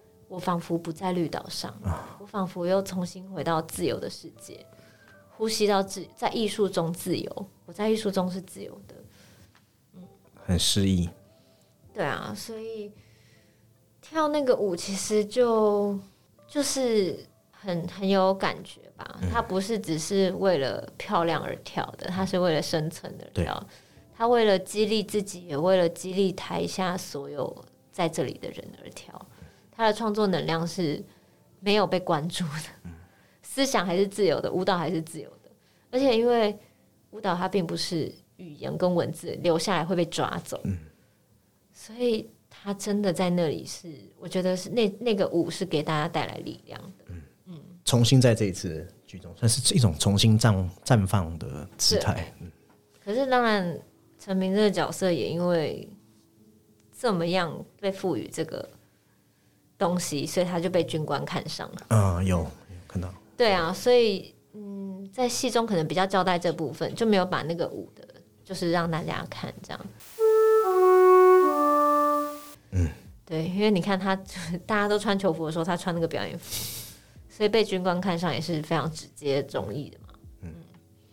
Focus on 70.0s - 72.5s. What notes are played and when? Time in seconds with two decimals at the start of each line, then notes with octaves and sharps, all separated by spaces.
70.19 A4
70.65 F#4
71.44 D4